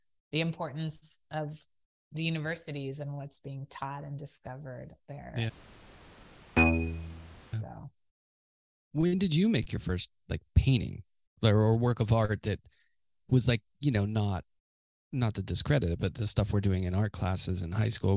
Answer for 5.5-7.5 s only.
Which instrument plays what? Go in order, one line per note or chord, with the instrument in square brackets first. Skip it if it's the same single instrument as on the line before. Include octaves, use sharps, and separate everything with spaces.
[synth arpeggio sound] E2 D#7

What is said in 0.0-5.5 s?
the importance of the universities and what's being taught and discovered there Yeah.